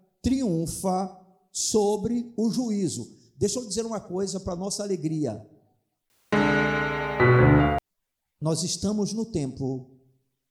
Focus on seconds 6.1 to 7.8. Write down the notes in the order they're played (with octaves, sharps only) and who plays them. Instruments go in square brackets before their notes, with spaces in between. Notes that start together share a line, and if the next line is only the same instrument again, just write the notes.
[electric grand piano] C2 D3 G#3
[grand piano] B2 B6
D2
F5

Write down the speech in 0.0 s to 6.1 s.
triunfa sobre o juízo. Deixa eu dizer uma coisa para nossa alegria.